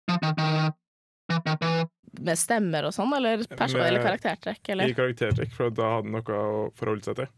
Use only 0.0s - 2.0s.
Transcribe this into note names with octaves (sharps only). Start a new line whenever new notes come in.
F3
D#3
D#3
E3
D#3
E3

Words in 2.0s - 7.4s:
med stemmer og sånn, eller, Med- eller karaktertrekk, I karaktertrekk, for da hadde han noe å forholde seg til.